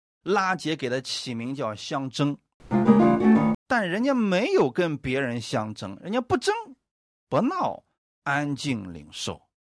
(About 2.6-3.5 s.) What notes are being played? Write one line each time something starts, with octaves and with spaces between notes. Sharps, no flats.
C3 G#3 F4
C#3 G#3 A#3 G4 B4
C#3 E3 G3 A3 D#4 F4
A3 C4 C#4 F#4
D2 D#3 F4 B4 C#5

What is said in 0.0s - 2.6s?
拉杰给他起名叫相争，